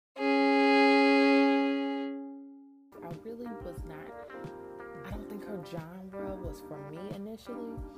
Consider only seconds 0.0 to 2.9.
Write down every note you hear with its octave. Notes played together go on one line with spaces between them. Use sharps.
C#4 G#4